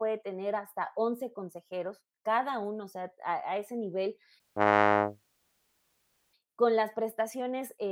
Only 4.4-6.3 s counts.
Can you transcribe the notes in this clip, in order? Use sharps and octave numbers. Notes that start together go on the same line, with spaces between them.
G#2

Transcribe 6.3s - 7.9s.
con las prestaciones